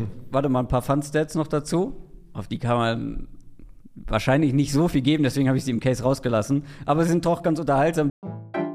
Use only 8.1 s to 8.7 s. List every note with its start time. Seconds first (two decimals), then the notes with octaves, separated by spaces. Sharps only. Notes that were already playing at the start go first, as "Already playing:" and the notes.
8.23 A2 E3 G3
8.54 E3 G3 D4 F4 E5 G5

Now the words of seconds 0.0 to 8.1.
Und, warte mal, ein paar Fun-Stats noch dazu. Auf die kann man wahrscheinlich nicht so viel geben, deswegen habe ich sie im Case rausgelassen. Aber sie sind doch ganz unterhaltsam.